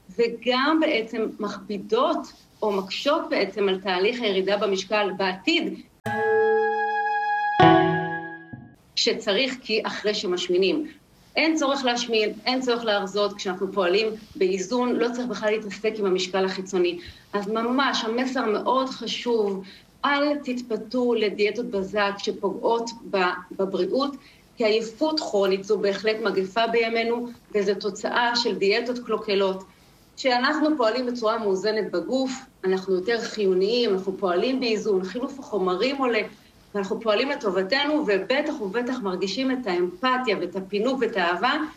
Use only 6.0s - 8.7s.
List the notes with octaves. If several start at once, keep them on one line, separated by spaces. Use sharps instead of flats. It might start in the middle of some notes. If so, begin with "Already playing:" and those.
A3 G#5
E3 F#4